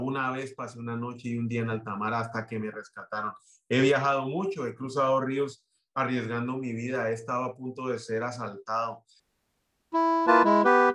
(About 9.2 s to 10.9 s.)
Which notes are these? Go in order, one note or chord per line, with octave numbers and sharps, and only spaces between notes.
E4
A#3 E4 F4 B4 A5
G#3 E4
B3 G4 B4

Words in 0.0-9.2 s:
Una vez pasé una noche y un día en altamar hasta que me rescataron. He viajado mucho, he cruzado ríos arriesgando mi vida, he estado a punto de ser asaltado.